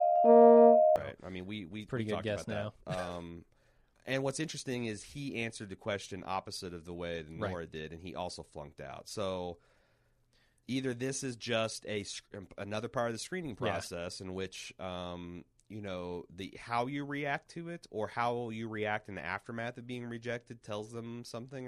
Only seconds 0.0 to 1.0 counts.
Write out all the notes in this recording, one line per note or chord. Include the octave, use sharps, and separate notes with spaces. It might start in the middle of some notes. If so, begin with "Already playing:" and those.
Already playing: D#5 F5
F5
A#3 D#5
F5
D#5